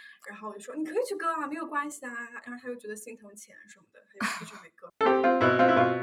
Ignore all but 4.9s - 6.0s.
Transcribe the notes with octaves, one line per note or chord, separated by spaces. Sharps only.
A4
C4 G4
C4 F4
B2 E4
C4 F4
E4
B2 F4